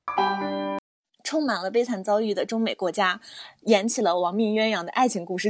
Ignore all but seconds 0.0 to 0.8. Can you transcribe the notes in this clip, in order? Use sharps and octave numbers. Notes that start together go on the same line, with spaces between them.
D6
G3 G5 B5
D4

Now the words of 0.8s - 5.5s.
充满了悲惨遭遇的中美国家，演起了亡命鸳鸯的爱情故事。